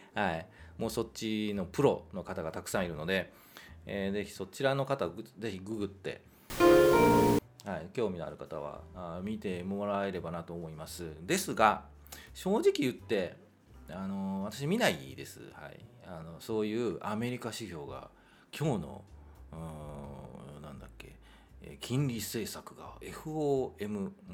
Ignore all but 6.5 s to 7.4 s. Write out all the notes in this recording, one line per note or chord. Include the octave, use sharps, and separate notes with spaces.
D3 F4 G#4 C5
A#1 A3 A#4